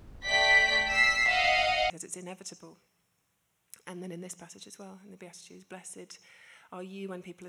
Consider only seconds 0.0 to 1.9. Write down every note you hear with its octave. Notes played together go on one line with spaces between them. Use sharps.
A3 D5 G5 B6
E6 B6 C7
D#5 F5 F#5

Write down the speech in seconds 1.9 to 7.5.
says it's inevitable. And then in this passage as well, in the Beatitudes, blessed are you when people